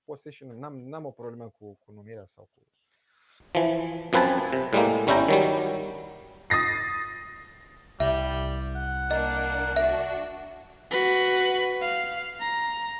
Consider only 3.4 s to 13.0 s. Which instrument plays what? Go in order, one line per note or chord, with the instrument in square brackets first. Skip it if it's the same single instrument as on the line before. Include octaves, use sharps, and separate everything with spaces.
[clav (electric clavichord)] E3 F3
F#2 F3 C4 B4 G#5 A5
C3
A2 G3 G#3 A#3
G1 G3 C#4 E4 G5 A#5
D#3 F#3 G3
[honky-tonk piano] D#6 A6 A#6 C7
[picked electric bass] C2 [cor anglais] G3 [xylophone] E5
[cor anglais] F#5
[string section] A#3 D4 [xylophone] D#5
[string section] D4 F#4 [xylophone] E5
[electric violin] F#4 B4
F5
A#5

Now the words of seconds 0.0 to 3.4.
Poți să și nu. N-am, n-am o problemă cu, cu numirea sau cu